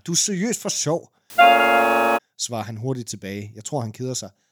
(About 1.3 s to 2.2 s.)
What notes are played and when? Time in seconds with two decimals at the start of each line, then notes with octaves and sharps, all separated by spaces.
1.38 A#2 A3 C#4 F5
1.59 F5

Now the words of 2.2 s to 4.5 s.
svarer han hurtigt tilbage. Jeg tror, han keder sig.